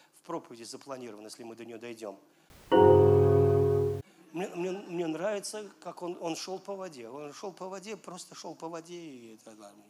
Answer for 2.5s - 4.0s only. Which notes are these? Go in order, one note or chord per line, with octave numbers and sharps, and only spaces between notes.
G2 C#3 E4 F#4 G#4 C5